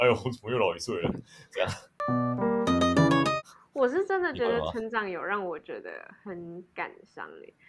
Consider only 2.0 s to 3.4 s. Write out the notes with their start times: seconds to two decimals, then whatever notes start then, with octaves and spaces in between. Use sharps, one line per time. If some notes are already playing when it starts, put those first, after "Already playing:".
Already playing: D5
2.08 B2
2.38 G3 A#3
2.67 F2 D#5
2.81 D#5
2.96 C#3 E3 D5
3.11 C#5
3.26 D#5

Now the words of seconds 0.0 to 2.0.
哎呦，我怎么又老一岁了？这样？